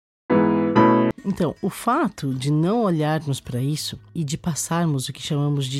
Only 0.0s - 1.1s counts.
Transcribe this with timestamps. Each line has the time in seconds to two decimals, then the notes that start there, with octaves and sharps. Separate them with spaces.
0.30 G#2 E3 B3 E4
0.76 B2 A3 C#4 E4 B5